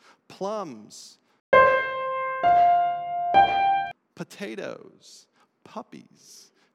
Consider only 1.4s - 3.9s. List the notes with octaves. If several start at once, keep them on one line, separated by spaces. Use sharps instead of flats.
C5
F5
G5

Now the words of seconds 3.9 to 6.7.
potatoes, puppies,